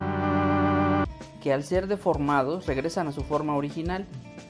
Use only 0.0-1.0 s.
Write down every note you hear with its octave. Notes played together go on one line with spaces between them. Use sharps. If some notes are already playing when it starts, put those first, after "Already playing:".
Already playing: F#2 D3 G3
D4